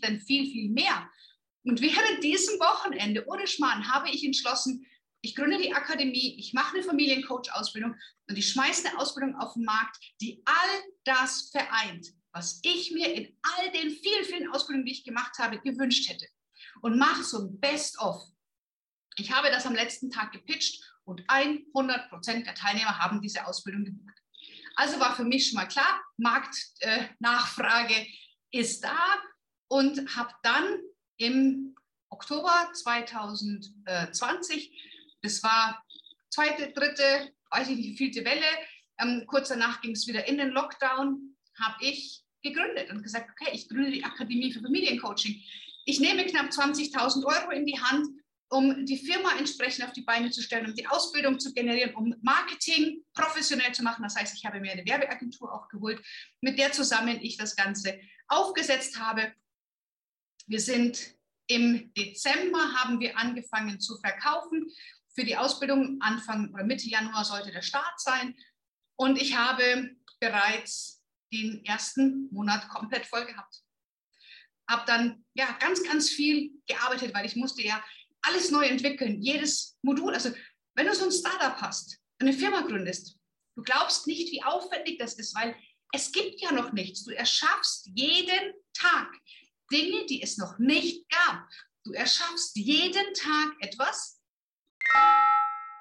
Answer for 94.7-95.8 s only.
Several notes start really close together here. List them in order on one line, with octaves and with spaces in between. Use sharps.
C7 A#6 E6 G#5